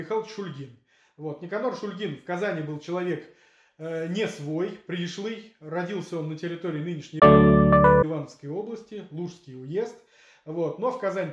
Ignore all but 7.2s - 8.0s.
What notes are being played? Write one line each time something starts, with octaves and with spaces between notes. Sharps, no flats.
D2 D3 F#3 A3 D5
D5
B4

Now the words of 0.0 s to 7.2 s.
Михайлович Шульгин. Вот, Никанор Шульгин в Казани был человек не свой, пришлый. Родился он на территории нынешней